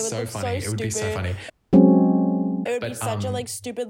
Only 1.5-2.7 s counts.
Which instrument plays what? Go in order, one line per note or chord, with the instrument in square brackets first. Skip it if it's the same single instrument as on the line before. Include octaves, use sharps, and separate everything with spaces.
[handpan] F#3 G#3 C4 C#4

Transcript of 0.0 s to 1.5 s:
would be so look funny. so It would stupid. be so funny. It